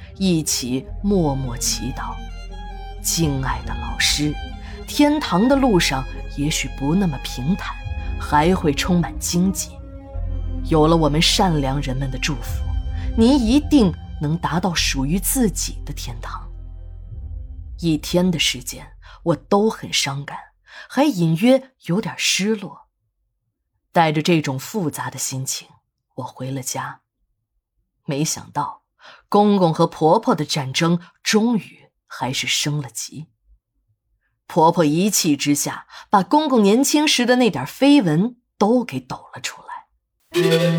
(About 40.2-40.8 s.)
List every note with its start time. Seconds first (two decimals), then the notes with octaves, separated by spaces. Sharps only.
40.34 E3 F4
40.42 G4
40.50 B4
40.59 C5